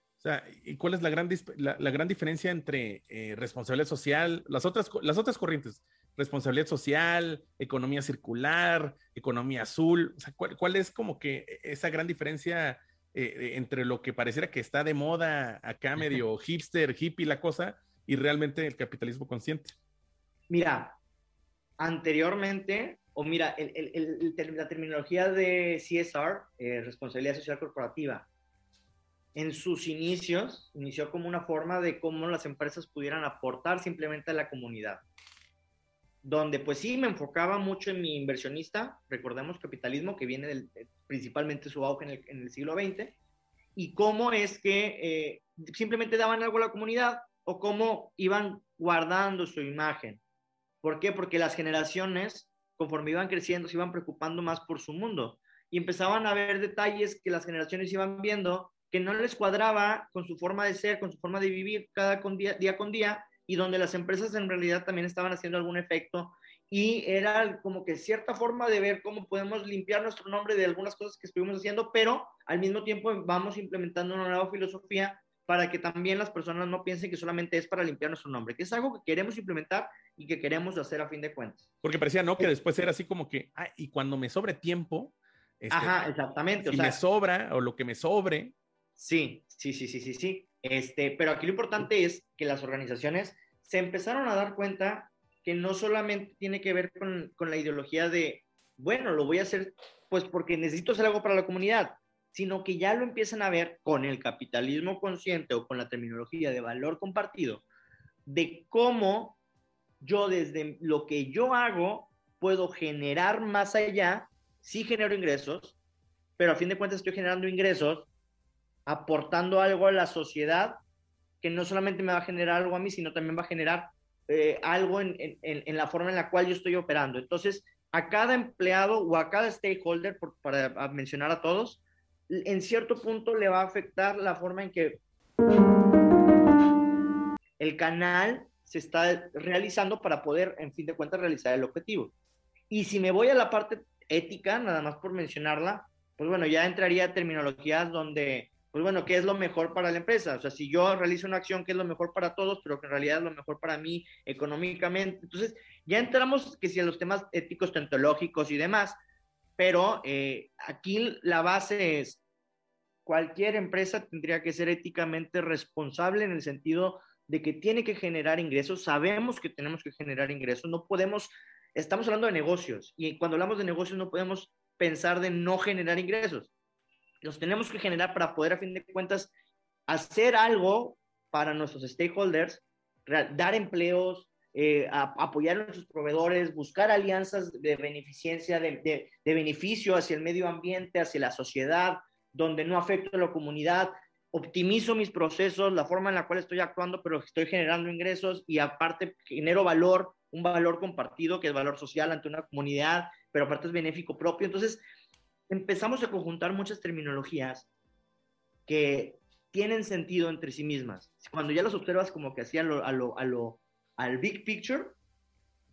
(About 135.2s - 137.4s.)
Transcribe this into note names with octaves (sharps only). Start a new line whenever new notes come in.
A#3
G#3
G3
G#3
D#4
F4
D#4
D4